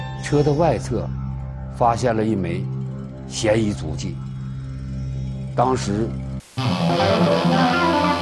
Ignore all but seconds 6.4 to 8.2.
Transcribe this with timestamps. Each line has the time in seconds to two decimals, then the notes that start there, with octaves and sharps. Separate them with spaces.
6.58 C3
6.69 F2
6.78 E2
6.89 F2 F3
6.99 G2 G3
7.10 F2 A3
7.16 E3
7.20 F2 F3
7.26 D3
7.30 F2 E3
7.41 F3
7.45 E2
7.52 G3
7.58 F2 B3 C4
7.73 F4
7.83 E4
7.93 D4
8.04 D4